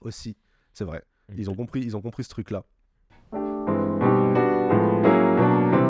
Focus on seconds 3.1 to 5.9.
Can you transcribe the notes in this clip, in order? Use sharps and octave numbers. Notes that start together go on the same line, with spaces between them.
A3 D4 G4
G2 E3 G#3 C4
B2 G3 C4 D#4 G4
G3 B3 D4 F#4
A2 F3 G#3 B3
F#3 A#3 C#4 E4 G#4
B2 F#3 A#3 D4
C3 E3 G3 C4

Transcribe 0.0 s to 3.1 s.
aussi, c'est vrai. Ils ont compris, ils ont compris ce truc-là.